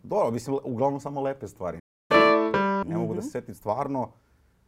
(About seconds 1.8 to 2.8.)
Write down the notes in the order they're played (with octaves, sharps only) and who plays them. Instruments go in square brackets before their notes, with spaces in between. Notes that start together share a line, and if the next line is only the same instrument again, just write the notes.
[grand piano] A3 E4 [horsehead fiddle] D5
[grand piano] G3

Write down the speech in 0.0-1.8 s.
Dobro, mislim, uglavnom samo lepe stvari.